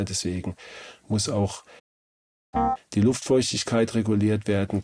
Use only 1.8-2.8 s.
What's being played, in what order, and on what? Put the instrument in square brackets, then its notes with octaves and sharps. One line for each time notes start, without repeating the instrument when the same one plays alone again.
[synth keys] C2 A#3 [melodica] C4